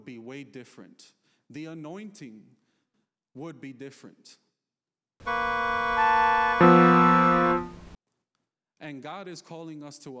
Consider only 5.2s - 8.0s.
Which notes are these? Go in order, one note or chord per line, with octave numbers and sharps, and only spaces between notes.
A#3 B4 C#6
A5
F3 B3 E6